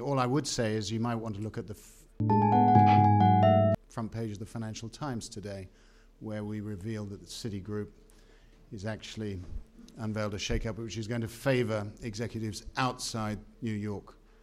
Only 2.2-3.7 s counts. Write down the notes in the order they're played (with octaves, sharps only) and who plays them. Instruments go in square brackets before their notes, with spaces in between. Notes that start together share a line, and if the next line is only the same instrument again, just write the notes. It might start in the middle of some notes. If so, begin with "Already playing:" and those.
Already playing: [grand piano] A2 D4
[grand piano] G#3 [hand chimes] A5
[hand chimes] G#5
[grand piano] B3 [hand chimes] F#5
[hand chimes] F#5
[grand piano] G#2 [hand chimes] G#5
[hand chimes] G#5
[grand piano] G#2
[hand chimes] G#5
[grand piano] F#3 [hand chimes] F#5
[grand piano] A3 [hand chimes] E5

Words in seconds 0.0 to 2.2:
All I would say is you might want to look at the f-